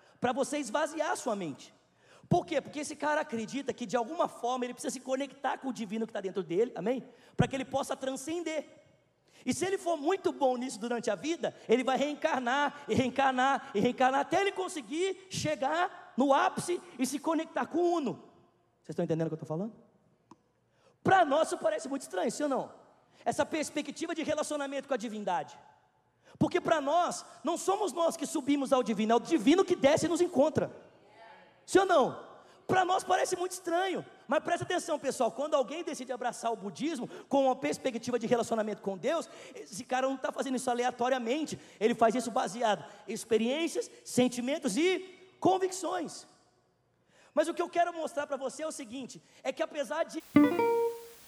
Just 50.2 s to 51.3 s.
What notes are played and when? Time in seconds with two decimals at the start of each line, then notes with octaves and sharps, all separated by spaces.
50.36 D4
50.44 B4
50.51 F4
50.59 A#4